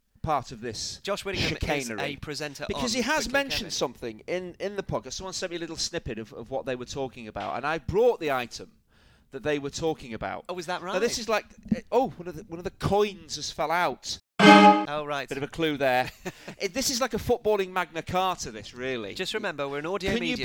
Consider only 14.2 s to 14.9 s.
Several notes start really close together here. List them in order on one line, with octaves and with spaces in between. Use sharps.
G3 G#4 D4